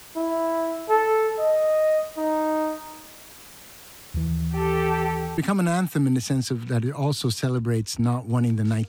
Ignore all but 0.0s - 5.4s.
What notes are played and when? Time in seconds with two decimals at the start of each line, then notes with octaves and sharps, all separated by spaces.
0.16 E4
0.90 A4
1.39 D#5
2.18 D#4
4.14 D#2 E3
4.53 G4 A4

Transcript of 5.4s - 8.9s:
become an anthem in the sense of that it also celebrates not wanting the night